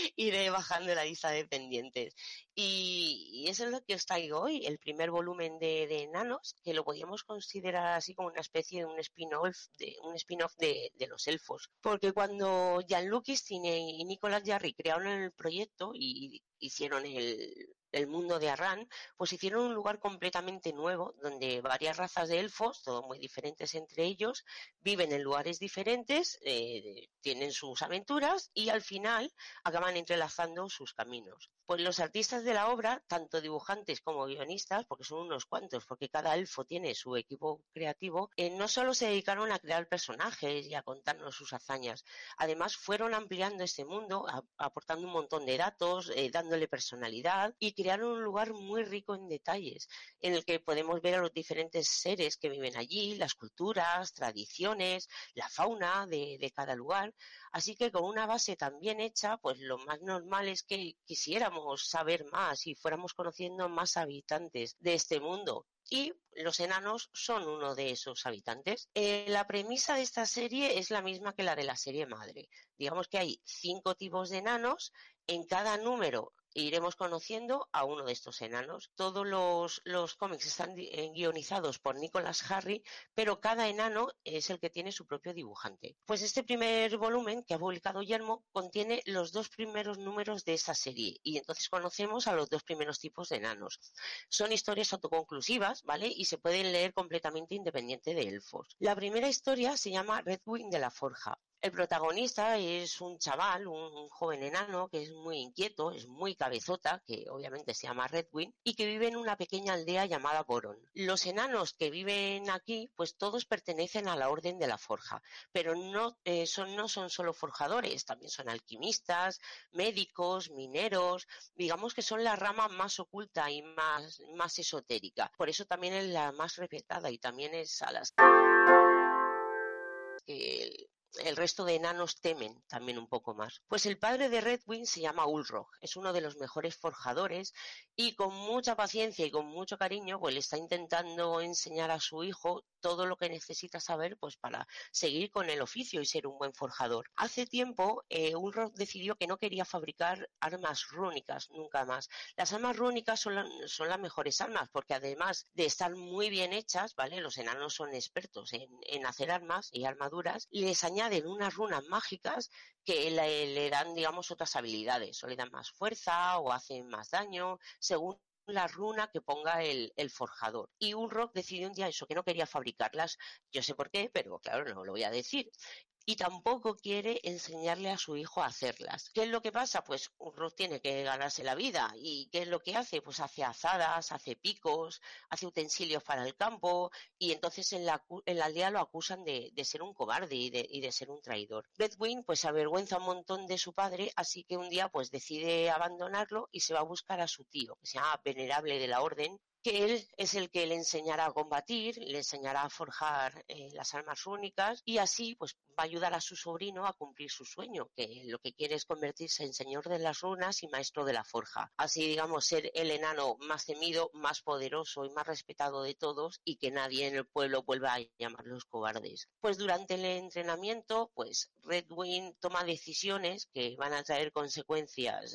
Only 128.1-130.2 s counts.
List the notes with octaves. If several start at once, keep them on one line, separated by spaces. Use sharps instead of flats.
A3 C4 F4 G4 A4
A3 C4 F4